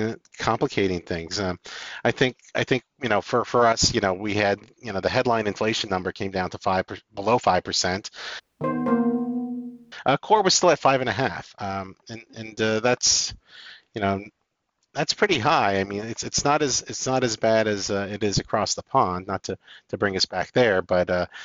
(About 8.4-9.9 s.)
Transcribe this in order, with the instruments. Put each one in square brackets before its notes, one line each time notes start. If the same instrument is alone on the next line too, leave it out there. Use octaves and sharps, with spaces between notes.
[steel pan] D#3 C5 [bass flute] B3
[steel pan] A#3 C5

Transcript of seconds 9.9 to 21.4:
core was still at five and a half, um, and and that's you know, that's pretty high. I mean, it's it's not as it's not as bad as uh, it is across the pond. Not to, to bring us back there, but uh,